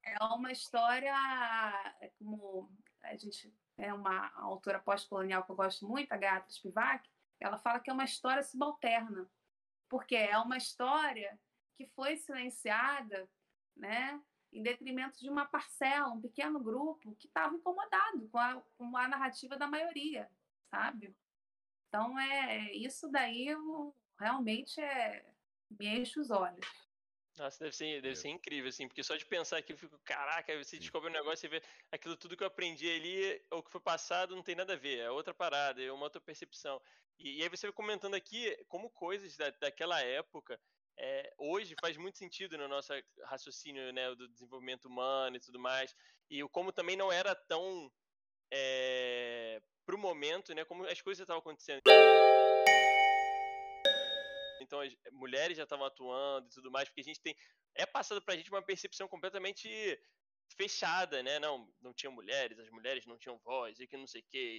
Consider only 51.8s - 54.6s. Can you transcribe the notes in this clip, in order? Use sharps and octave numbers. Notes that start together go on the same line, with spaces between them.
G4 A4 C5 C#5 D#5 G5
G5 A#6 C#7 F#7
C#5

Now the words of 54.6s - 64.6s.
Então as mulheres já estavam atuando e tudo mais, porque a gente tem é passado para a gente uma percepção completamente fechada, né? Não, não tinham mulheres, as mulheres não tinham voz e que não sei o que